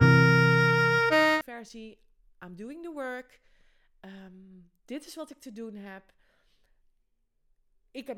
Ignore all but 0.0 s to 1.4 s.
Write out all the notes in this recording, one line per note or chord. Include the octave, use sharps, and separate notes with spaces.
C3 E3 A#4
D#4